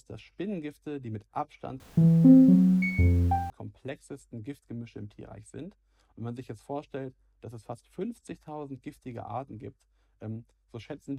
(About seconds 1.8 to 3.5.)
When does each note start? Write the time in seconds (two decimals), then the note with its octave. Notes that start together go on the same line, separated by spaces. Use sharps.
1.97 E3
2.24 C4
2.48 F#3
2.82 C#7
2.98 F2
3.31 G5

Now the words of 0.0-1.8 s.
dass Spinnengifte die mit Abstand